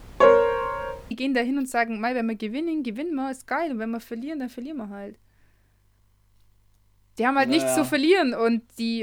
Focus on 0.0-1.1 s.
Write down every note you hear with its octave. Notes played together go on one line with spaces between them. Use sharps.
A#4 C5 C#5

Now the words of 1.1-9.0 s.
die gehen da hin und sagen, Mei, wenn wir gewinnen, gewinnen wir, ist geil. Und wenn wir verlieren, dann verlieren wir halt. Die haben halt naja. nichts zu verlieren und die